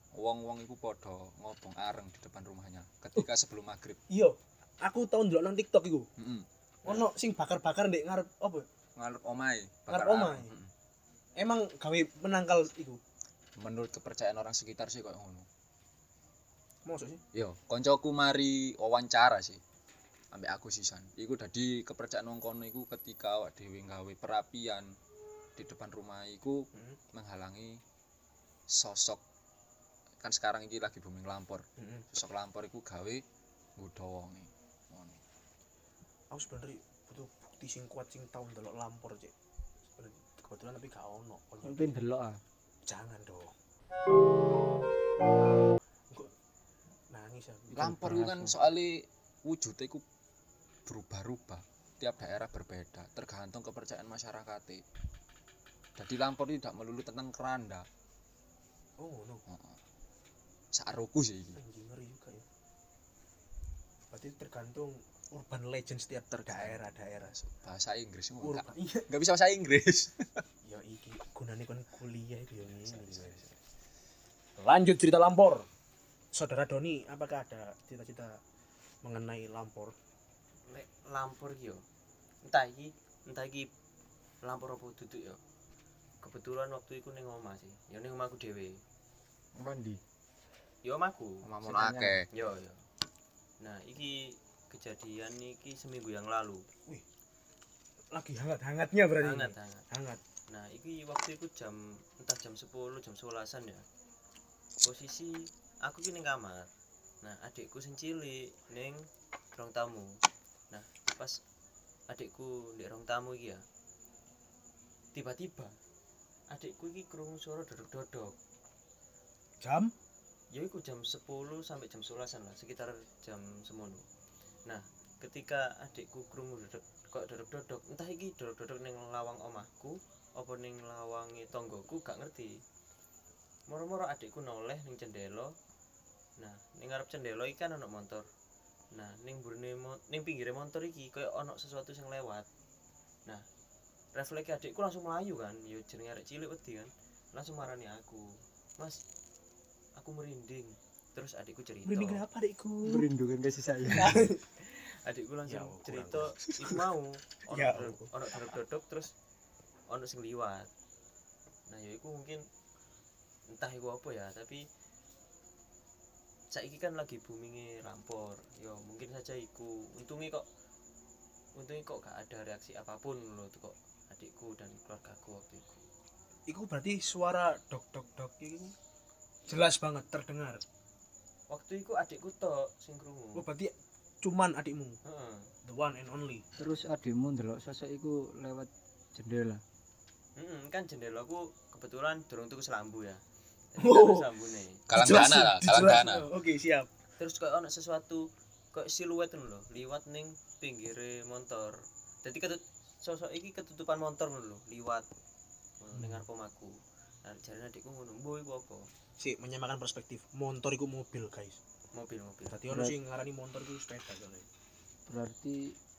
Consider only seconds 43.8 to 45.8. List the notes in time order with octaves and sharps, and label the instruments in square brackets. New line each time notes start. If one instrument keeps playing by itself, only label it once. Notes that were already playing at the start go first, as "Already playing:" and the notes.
[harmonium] C#5 F#5
[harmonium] C#3 E3 G#3 [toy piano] G4 D6
[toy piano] A4 A#5
[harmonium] A#4 C5
[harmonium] A#2 F3 D4 [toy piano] C#5 F#5 A5
[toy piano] A#4 B4 A5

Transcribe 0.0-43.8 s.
wong-wong iku podo ngobong areng di depan rumahnya ketika sebelum maghrib Iya, aku tahu ndelok nang TikTok iku. Mm-mm. Ono sing bakar-bakar ndek ngarep apa? ngarep omai Ngarep omai? areng. Mm-mm. Emang gawe menangkal iku. menurut kepercayaan orang sekitar sih kayak ngono Maksud sih? yo koncoku mari wawancara sih ambek aku sisan iku dadi kepercayaan wong kono iku ketika awak dhewe gawe perapian di depan rumah iku Heeh. menghalangi sosok kan sekarang ini lagi booming lampor Heeh. sosok lampor iku gawe nggodha wonge ngono Aku sebenarnya butuh bukti sing kuat sing tau ndelok lampor, Cek. Kebetulan tapi gak ono. Mungkin delok ah. Jangan dong.